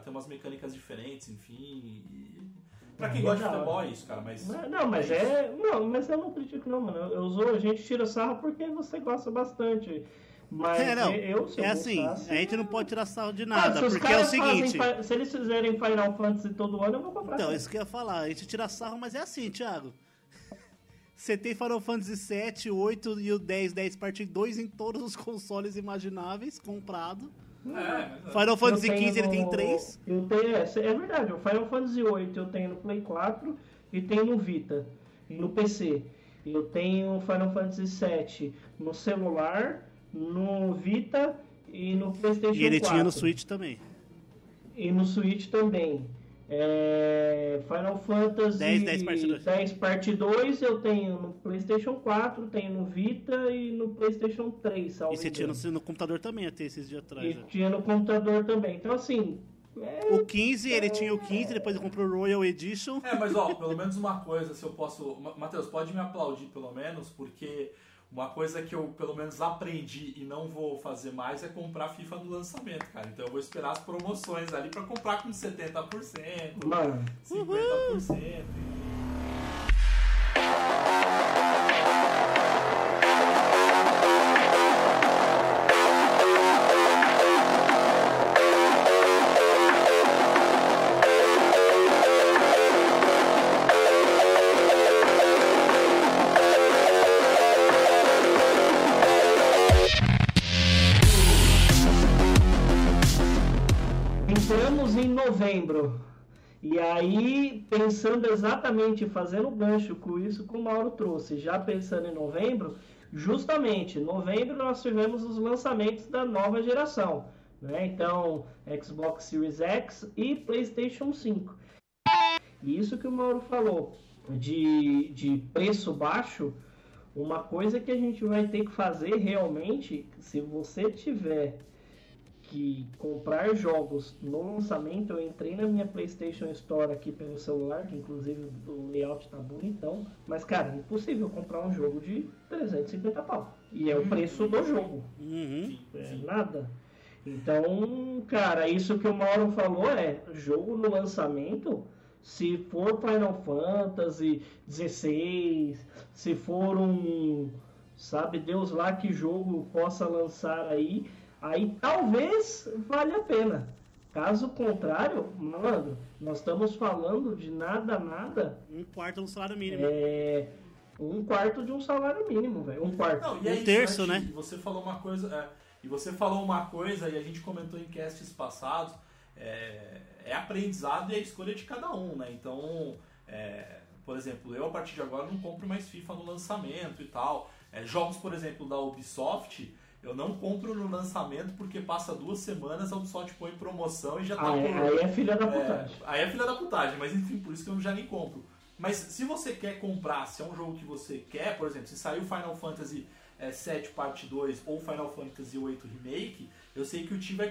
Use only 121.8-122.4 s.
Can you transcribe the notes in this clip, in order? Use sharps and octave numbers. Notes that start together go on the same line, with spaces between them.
E4 A5
F4
E4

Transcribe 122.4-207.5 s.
E isso que o Mauro falou, de, de preço baixo, uma coisa que a gente vai ter que fazer realmente, se você tiver que comprar jogos no lançamento, eu entrei na minha PlayStation Store aqui pelo celular, que inclusive o layout tá bonitão, mas cara, é impossível comprar um jogo de 350 pau. E é o preço do jogo. É nada. Então, cara, isso que o Mauro falou é jogo no lançamento. Se for Final Fantasy 16, se for um, sabe Deus lá que jogo possa lançar aí, aí talvez valha a pena. Caso contrário, mano, nós estamos falando de nada, nada. Um quarto do salário mínimo. É. Um quarto de um salário mínimo, velho. Um quarto. Não, e é isso, né? E você falou uma coisa, é, e você falou uma coisa e a gente comentou em casts passados, é, é aprendizado e é escolha de cada um, né? Então, é, por exemplo, eu a partir de agora não compro mais FIFA no lançamento e tal. É, jogos, por exemplo, da Ubisoft, eu não compro no lançamento porque passa duas semanas, a Ubisoft põe promoção e já tá Aí- por- aí é filha da putagem. aí é filha da putagem, mas enfim, por isso que eu já nem compro. Mas se você quer comprar, se é um jogo que você quer, por exemplo, se saiu Final Fantasy eh, 7 Parte 2 ou Final Fantasy 8 Remake, eu sei que o Tim vai